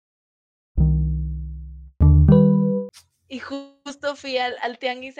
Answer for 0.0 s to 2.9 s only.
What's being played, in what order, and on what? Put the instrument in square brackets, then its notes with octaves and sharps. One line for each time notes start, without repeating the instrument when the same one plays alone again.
[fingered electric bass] C2 D#3
[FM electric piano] D#2 D3
[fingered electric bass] D#3 [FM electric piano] G3 B4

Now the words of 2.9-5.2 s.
Y justo fui al, al tianguis